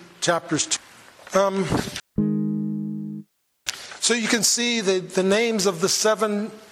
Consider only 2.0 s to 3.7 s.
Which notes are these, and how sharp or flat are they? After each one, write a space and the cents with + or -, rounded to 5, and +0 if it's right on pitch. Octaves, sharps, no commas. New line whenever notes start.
D#3 +0 G#3 +0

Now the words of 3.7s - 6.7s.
so, you can see the, the names of the seven